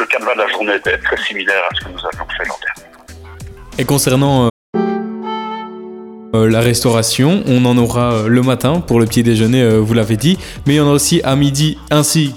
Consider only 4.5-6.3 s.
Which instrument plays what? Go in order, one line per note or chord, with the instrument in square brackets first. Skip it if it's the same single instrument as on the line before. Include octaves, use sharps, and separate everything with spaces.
[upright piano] F#3 A3 [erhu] G4
[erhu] A4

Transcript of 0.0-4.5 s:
le canevas de la journée était très similaire à ce que nous avions fait l'an dernier. Et concernant